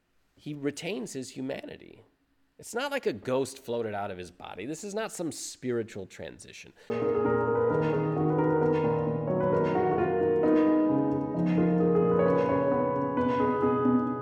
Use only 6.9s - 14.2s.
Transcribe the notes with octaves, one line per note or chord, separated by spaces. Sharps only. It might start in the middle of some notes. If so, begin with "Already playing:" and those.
Already playing: A#2 A#3 G#4
A#3
G#4
A#2 A#4
A#3
B4
D#3 A#4
D#3 G#4
D#3 F#4
B4
D#3 A#4
B4
B3 A#4
A#2
A#2
F#3 C#5
B4
D#3 A#4
D#3 F#4
F#4
A#3 F4
A#3
B3 D#4
G#3
C#3
C#3
F3 D#4
A#3 F4
A#3 G#4
G#4
A#2
B4
C#5
C#3 B4
C#3 C#5
B3
C#3
B2 B4
B2 G#4
B2 G#4
B2